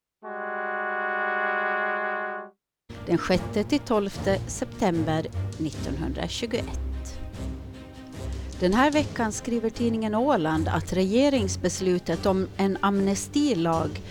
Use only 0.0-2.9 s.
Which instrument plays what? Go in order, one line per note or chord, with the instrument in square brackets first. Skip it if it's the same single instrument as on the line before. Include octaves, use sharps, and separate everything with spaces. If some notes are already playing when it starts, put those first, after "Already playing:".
[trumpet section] G3 G#3 F#4